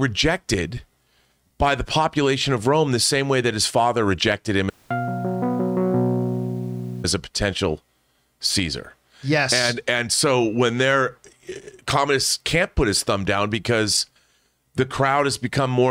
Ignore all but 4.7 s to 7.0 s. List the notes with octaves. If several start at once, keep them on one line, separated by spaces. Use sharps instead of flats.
B2 F5
F#3
F#3
B3
F#3
F#3
B2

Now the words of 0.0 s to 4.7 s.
rejected by the population of Rome the same way that his father rejected him